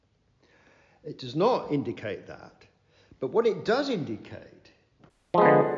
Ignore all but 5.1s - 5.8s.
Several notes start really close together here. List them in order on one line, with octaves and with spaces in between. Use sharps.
F3 G#3 B3 D3